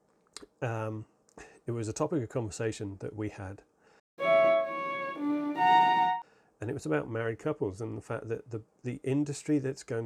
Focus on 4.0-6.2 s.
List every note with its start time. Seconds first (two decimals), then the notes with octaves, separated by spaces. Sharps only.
4.20 C#5 E5
4.62 C#5
5.19 D4
5.58 F#5 A#5